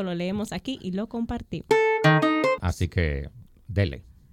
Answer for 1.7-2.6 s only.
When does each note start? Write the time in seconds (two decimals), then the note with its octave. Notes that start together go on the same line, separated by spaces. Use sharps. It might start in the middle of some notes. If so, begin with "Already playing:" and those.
1.71 A4
2.04 D#3
2.22 D#4
2.44 C5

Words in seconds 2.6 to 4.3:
Así que, dele.